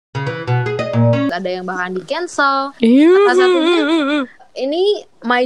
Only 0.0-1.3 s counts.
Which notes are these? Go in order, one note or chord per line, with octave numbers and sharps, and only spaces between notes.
C#3
E3
B2
G#4
D#5
A#2
C#4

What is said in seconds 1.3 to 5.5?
ada yang bahkan di cancel. Iya. Salah satunya ini my